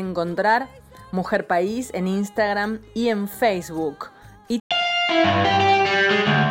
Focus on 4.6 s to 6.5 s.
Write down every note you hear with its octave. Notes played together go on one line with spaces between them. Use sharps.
F5
E4
G2
G4
G4
G3
G#3
D2